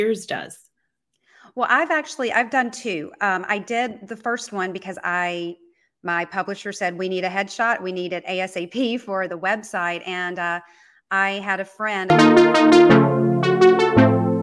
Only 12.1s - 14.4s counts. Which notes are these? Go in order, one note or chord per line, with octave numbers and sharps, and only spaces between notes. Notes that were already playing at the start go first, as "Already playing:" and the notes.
Already playing: D#3 A#3 F4 A4
D#4
F4
D#4
F4
C#3 F3 A3
F#4
F#4
A4
A2 F3 A3 C4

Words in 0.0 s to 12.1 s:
yours does. Well, I've actually I've done two. Um, I did the first one because I my publisher said we need a headshot, we need it ASAP for the website, and uh, I had a friend,